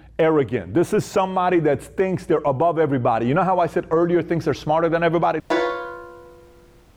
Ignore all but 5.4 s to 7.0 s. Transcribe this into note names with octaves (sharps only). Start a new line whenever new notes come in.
F4 B4 C#5